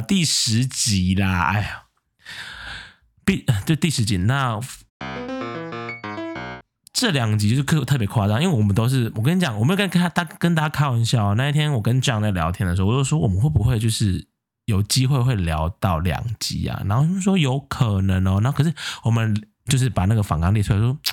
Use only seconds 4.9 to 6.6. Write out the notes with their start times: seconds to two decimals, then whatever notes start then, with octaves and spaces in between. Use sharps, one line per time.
5.01 C2
5.16 B3
5.28 C4
5.41 A#2
5.55 E3
5.72 A#2
5.89 C#7
6.04 G#2
6.17 E4
6.35 B1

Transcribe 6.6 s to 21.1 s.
这两集就是特特别夸张，因为我们都是，我跟你讲，我没有跟跟他跟大家开玩笑。那一天我跟 John 在聊天的时候，我就说我们会不会就是 有机会会聊到两集啊？然后他们说有可能哦。那可是我们就是把那个访纲列出来，说